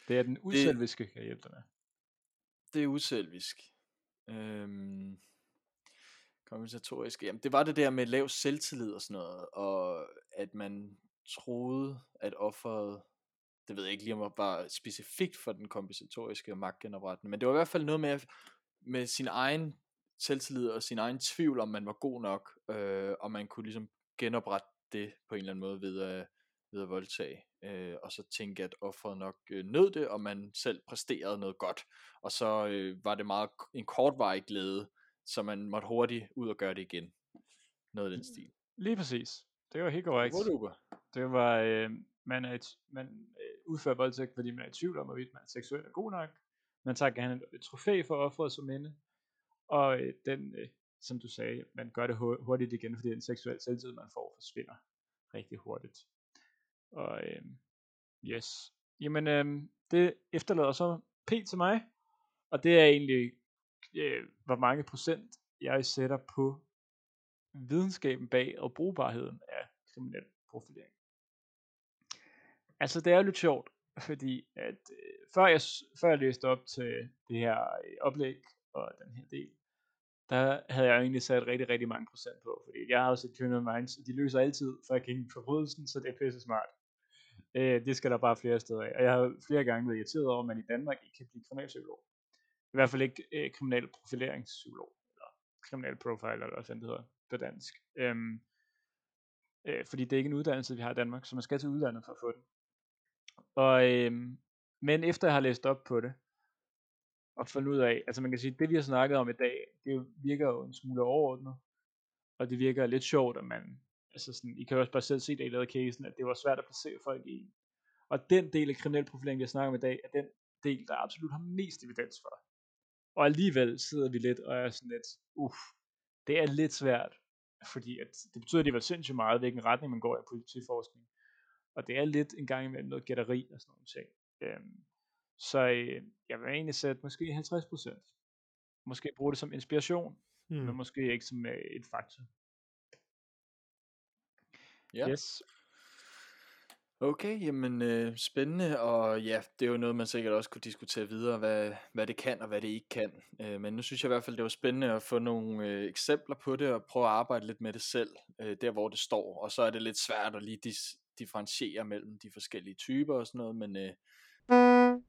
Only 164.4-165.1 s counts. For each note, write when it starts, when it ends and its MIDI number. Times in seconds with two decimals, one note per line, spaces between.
164.51 164.93 59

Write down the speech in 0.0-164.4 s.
Det er den uselviske, kan jeg hjælpe dig med. Det er uselvisk. Øhm, kompensatorisk. Jamen, det var det der med lav selvtillid og sådan noget, og at man troede, at offeret, det ved jeg ikke lige om det var specifikt for den kompensatoriske og men det var i hvert fald noget med, med sin egen selvtillid og sin egen tvivl, om man var god nok, øh, og man kunne ligesom genoprette det på en eller anden måde ved at, ved at voldtage, øh, og så tænke, at offeret nok øh, nød det, og man selv præsterede noget godt, og så øh, var det meget en kortvarig glæde, så man måtte hurtigt ud og gøre det igen. Noget af den stil. Lige præcis. Det var helt korrekt. Det var, øh, man, er et, man øh, udfører voldtægt, fordi man er i tvivl om, hvorvidt man er seksuelt er god nok. Man tager gerne et, et trofæ for offeret som minde. Og øh, den, øh, som du sagde, man gør det hurtigt igen, fordi den seksuelle selvtid, man får, forsvinder rigtig hurtigt. Og øh, yes. Jamen, øh, det efterlader så P til mig. Og det er egentlig, øh, hvor mange procent jeg sætter på videnskaben bag og brugbarheden af kriminel profilering. Altså det er jo lidt sjovt, fordi at øh, før, jeg, før jeg læste op til det her øh, oplæg og den her del, der havde jeg egentlig sat rigtig, rigtig mange procent på, fordi jeg har jo set Criminal Minds, og de løser altid fucking forbrydelsen, så det er pisse smart. Øh, det skal der bare flere steder af. Og jeg har flere gange været irriteret over, at man i Danmark ikke kan blive kriminalpsykolog. I hvert fald ikke øh, kriminal profileringspsykolog, eller kriminal profiler, eller hvad det hedder på dansk. Øhm, øh, fordi det er ikke en uddannelse, vi har i Danmark, så man skal til udlandet for at få den. Og, øh, men efter jeg har læst op på det, at finde ud af, altså man kan sige, det vi har snakket om i dag, det virker jo en smule overordnet, og det virker lidt sjovt, at man, altså sådan, I kan jo også bare selv se det i lavede casen, at det var svært at placere folk i. Og den del af kriminel profilering, vi har snakket om i dag, er den del, der absolut har mest evidens for. Og alligevel sidder vi lidt og er sådan lidt, uff, det er lidt svært, fordi at det betyder det var sindssygt meget, hvilken retning man går i politiforskning. Og det er lidt en gang imellem noget gætteri og sådan nogle ting. Øhm, så øh, jeg vil egentlig sætte måske 50%. Måske bruge det som inspiration, hmm. men måske ikke som øh, et faktum. Ja. Yes. Okay, jamen øh, spændende, og ja, det er jo noget, man sikkert også kunne diskutere videre, hvad, hvad det kan og hvad det ikke kan. Øh, men nu synes jeg i hvert fald, det var spændende at få nogle øh, eksempler på det, og prøve at arbejde lidt med det selv, øh, der hvor det står. Og så er det lidt svært at lige dis- differentiere mellem de forskellige typer og sådan noget, men, øh,